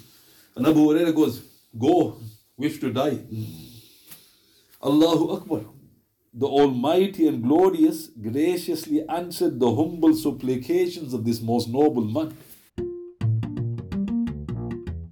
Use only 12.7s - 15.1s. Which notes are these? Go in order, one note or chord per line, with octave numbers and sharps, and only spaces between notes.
F4
A2
D4
A#2
F#2
G3
A#3
D2
A#1
F4
E2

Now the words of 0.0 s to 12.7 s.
And Abu Huraira goes, Go, wish to die. Allahu Akbar. The Almighty and Glorious graciously answered the humble supplications of this most noble man.